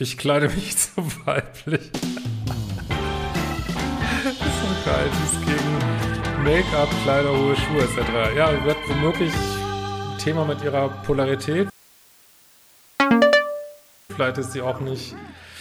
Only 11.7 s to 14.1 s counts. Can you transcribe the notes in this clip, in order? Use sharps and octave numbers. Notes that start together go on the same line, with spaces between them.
C#4
A#3
D5
D5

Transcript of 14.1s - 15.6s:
Vielleicht ist sie auch nicht